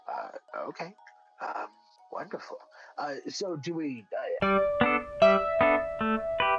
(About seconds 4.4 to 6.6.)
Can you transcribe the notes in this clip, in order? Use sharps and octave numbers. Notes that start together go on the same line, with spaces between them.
G3 D5
B3 D4 A4
G3 E5
B3 D4 A4
A3
G4 B4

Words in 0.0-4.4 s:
Uh, okay. Um, wonderful. Uh, so, do we uh,